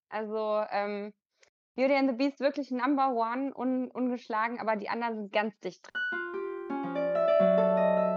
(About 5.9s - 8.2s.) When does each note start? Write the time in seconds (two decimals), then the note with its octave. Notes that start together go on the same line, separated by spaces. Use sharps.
5.95 F#6
6.12 F4
6.34 G4
6.70 C#4
6.83 F3
6.95 D5
7.15 E5
7.28 D5
7.39 F#3
7.58 A4
7.77 D#5
7.97 E5